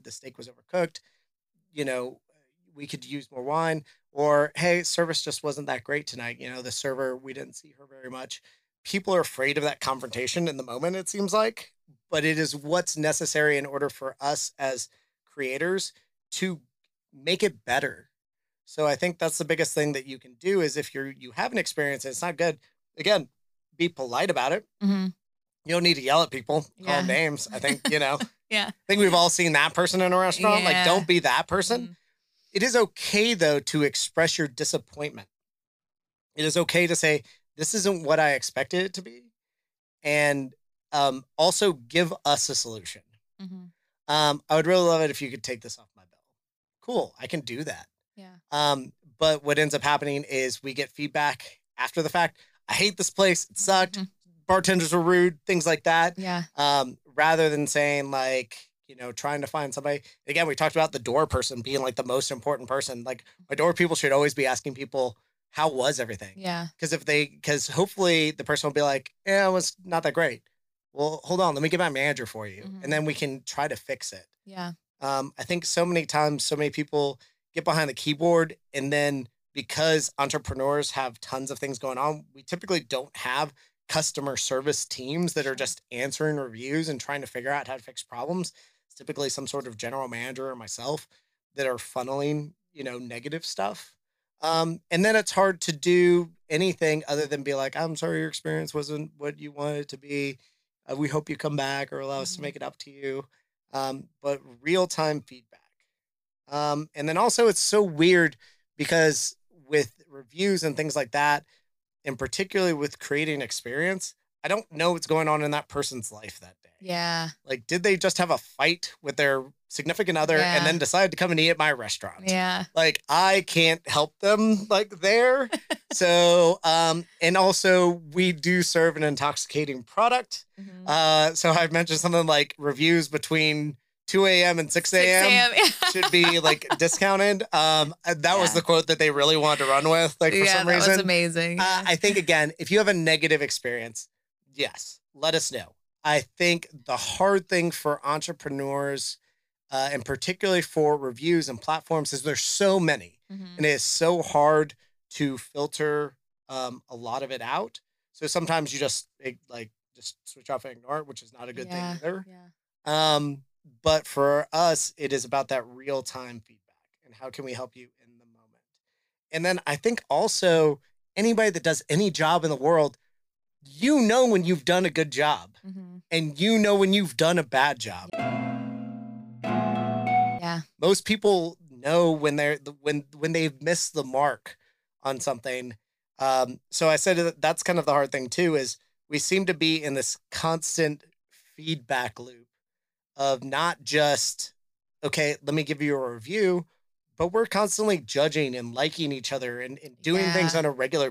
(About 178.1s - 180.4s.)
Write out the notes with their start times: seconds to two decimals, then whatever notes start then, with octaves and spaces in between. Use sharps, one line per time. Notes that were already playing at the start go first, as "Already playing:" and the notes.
178.13 E5
178.18 B2 F#3 A3 C4 F5
179.44 A#2 F3 G#3 B3 E5
179.75 E5
180.07 F#5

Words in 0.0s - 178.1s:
The steak was overcooked. You know, we could use more wine. Or hey, service just wasn't that great tonight. You know, the server we didn't see her very much. People are afraid of that confrontation in the moment. It seems like, but it is what's necessary in order for us as creators to make it better. So I think that's the biggest thing that you can do is if you're you have an experience and it's not good, again, be polite about it hmm you don't need to yell at people, call Yeah. them names. I think, you know, yeah. I think we've all seen that person in a restaurant. Like, don't be that person. Mhm. It is okay, though, to express your disappointment. It is okay to say, this isn't what I expected it to be. And um, also give us a solution. Mhm. Um, I would really love it if you could take this off my bill. Cool. I can do that. Yeah. Um, but what ends up happening is we get feedback after the fact. I hate this place. It sucked. Mhm. Bartenders were rude, things like that Yeah. um, rather than saying like you know trying to find somebody again we talked about the door person being like the most important person like my door people should always be asking people how was everything Yeah. because if they because hopefully the person will be like yeah it was not that great well hold on let me get my manager for you Mhm. and then we can try to fix it Yeah. um, I think so many times, so many people get behind the keyboard, and then because entrepreneurs have tons of things going on, we typically don't have customer service teams that are just answering reviews and trying to figure out how to fix problems. It's typically some sort of general manager or myself that are funneling, you know, negative stuff. Um, and then it's hard to do anything other than be like, I'm sorry, your experience wasn't what you wanted it to be. Uh, we hope you come back or allow us to Mhm. make it up to you um, but real time feedback. Um, and then also, it's so weird because with reviews and things like that, and particularly with creating experience, I don't know what's going on in that person's life that day. Yeah. Like, did they just have a fight with their significant other Yeah. and then decide to come and eat at my restaurant? Yeah. Like, I can't help them like there. so, um, and also, we do serve an intoxicating product. Mhm. Uh, so I've mentioned something like reviews between 2 a.m. and 6 6 a.m. should be like discounted. Um, that was the quote that they really wanted to run with, like for yeah, some that reason. was amazing. Uh, I think again, if you have a negative experience, yes, let us know. I think the hard thing for entrepreneurs, uh, and particularly for reviews and platforms, is there's so many, Mhm. and it is so hard to filter um, a lot of it out. So sometimes you just it, like just switch off and ignore it, which is not a good yeah. thing either. Yeah. Um, but for us, it is about that real time feedback and how can we help you in the moment. And then I think also anybody that does any job in the world, you know when you've done a good job Mhm. and you know when you've done a bad job.